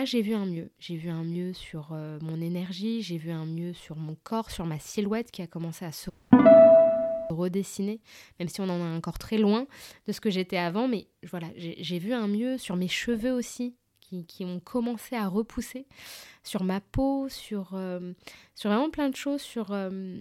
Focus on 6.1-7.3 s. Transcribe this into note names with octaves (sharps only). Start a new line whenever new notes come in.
B3
D4
E5